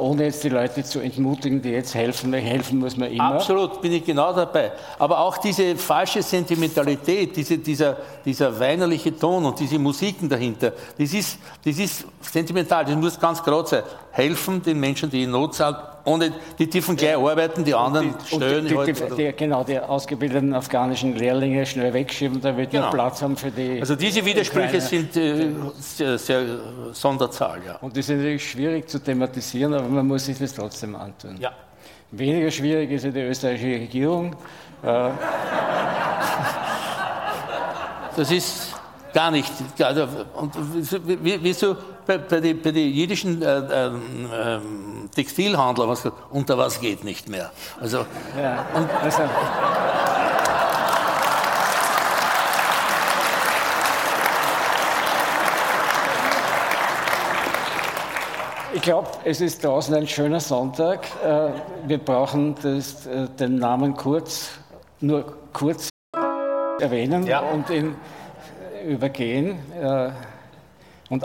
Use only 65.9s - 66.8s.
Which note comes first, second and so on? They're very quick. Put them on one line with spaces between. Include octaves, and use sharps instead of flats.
E5 E4 D#5 C#4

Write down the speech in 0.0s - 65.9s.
ohne jetzt die Leute zu entmutigen, die jetzt helfen, helfen muss man immer. Absolut, bin ich genau dabei. Aber auch diese falsche Sentimentalität, diese, dieser, dieser weinerliche Ton und diese Musiken dahinter, das ist, das ist sentimental, das muss ganz gerade sein. Helfen den Menschen, die in Not sind, ohne, die dürfen gleich arbeiten, die anderen Und stören die, halt. die, die, genau, die ausgebildeten afghanischen Lehrlinge schnell wegschieben, da wird Genau. nur Platz haben für die. Also diese Widersprüche sind äh, sehr, sehr Sonderzahl, ja. Und die sind natürlich schwierig zu thematisieren, aber man muss sich das trotzdem antun. ja. Weniger schwierig ist ja die österreichische Regierung. Äh, Das ist gar nicht. Also, und wie- wieso bei, bei den jiddischen äh, ähm, Textilhandlern was unter was geht nicht mehr. Also, ja, also, Ich glaube, es ist draußen ein schöner Sonntag. Äh, Wir brauchen das, äh, den Namen kurz, nur kurz